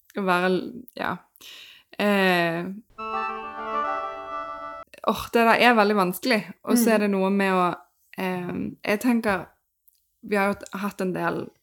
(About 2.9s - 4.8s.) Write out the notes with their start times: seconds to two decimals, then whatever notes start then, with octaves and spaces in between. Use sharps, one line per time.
2.98 A3 E6
3.13 G4 A5
3.28 A3 G5
3.42 D4
3.57 A3 F5
3.66 E5
3.72 D4 D5
3.83 G4 E5
4.02 G4
4.17 D4
4.31 D4
4.47 D4
4.61 D4